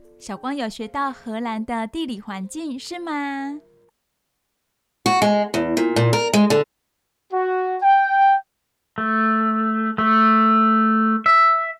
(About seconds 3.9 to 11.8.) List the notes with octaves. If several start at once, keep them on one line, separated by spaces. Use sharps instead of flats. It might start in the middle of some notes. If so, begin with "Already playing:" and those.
F#4
G#3
E2
A#2
A#2
A#4
G#3
D3
F#4
G5
A3
A3
E5